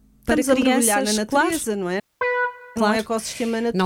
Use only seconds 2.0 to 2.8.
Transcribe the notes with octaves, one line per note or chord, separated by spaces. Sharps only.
B4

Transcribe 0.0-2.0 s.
para Estamos a crianças. mergulhar na natureza, claro, não é?